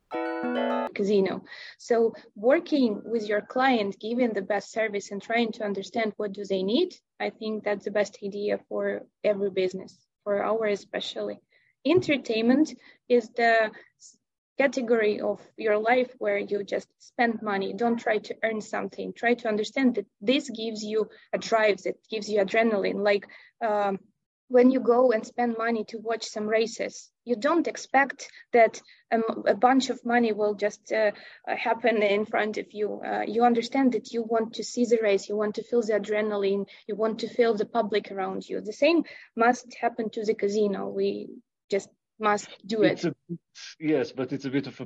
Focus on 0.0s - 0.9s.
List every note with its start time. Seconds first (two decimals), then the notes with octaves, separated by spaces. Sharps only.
0.11 E4 B4 D#5 F#5 A5 E6
0.25 F#6
0.43 B3 B4
0.55 A4 C#5 D5 E5 F5 A5
0.70 G5 A5 D#6 E6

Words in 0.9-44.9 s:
casino. So working with your client giving the best service and trying to understand what do they need i think that's the best idea for every business for our especially entertainment is the category of your life where you just spend money. Don't try to earn something. Try to understand that this gives you a drive that gives you adrenaline. Like um, when you go and spend money to watch some races you don't expect that um, a bunch of money will just uh, happen in front of you. Uh, you understand that you want to see the race. You want to feel the adrenaline. You want to feel the public around you. The same must happen to the casino. We just must do it. A, yes, but it's a bit of a